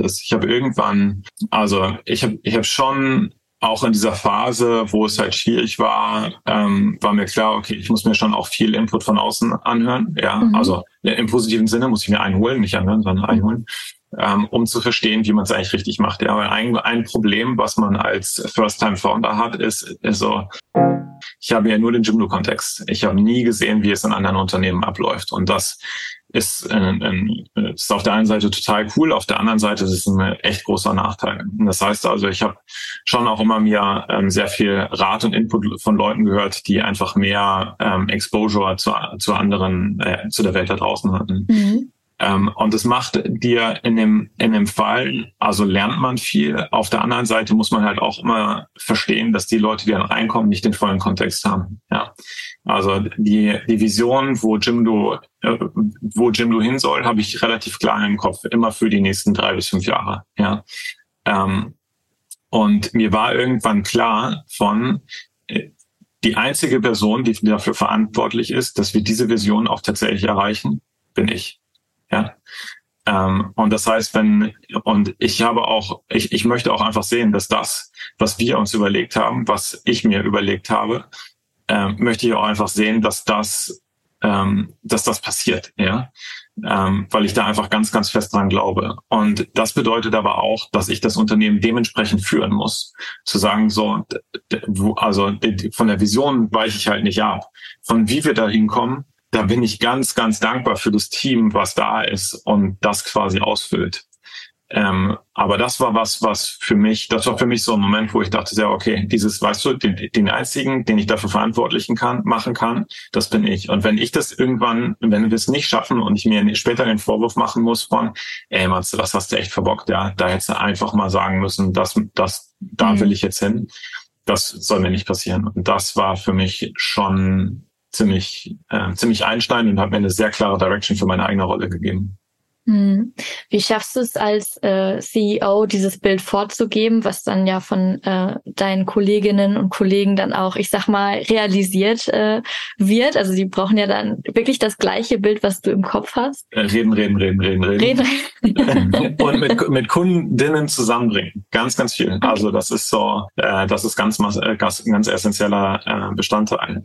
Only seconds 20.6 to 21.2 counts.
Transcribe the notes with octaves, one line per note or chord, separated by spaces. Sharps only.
C#3 F3 A#3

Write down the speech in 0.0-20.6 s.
ist. Ich habe irgendwann, also ich habe ich hab schon auch in dieser Phase, wo es halt schwierig war, ähm, war mir klar, okay, ich muss mir schon auch viel Input von außen anhören. Ja, mhm. also im positiven Sinne muss ich mir einholen, nicht anhören, sondern einholen, ähm, um zu verstehen, wie man es eigentlich richtig macht. Ja, weil ein, ein Problem, was man als First-Time-Founder hat, ist, ist so,